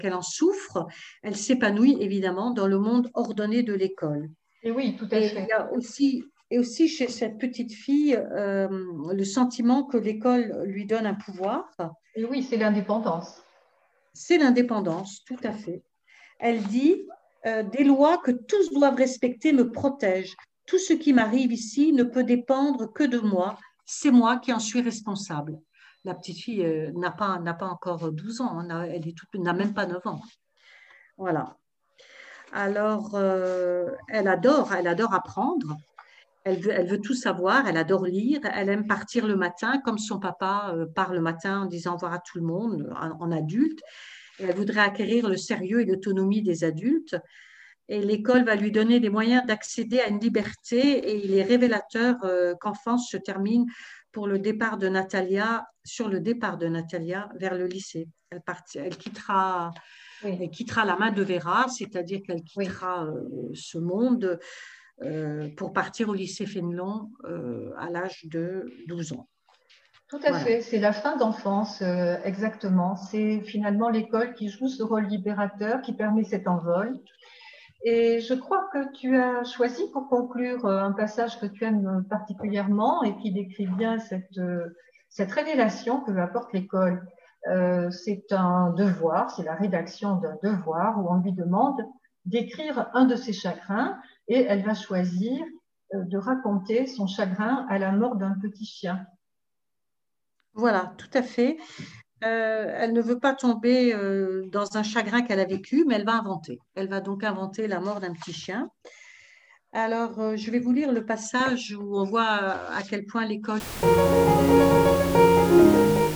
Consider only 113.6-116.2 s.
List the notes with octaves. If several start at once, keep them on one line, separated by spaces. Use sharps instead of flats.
F2 A#4
C#5
C#3
A#4
F2 G#4
C#4
C#3 A#4
C#5
F2 A#4
C#5
C#3
C#5
F2 A#4
C#3 G#4
F4
G#2 D#4
A#4
D#3
A#4